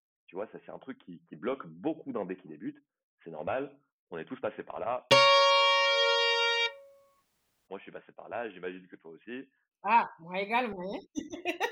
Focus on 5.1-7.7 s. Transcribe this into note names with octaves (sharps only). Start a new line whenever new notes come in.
A#4 C#5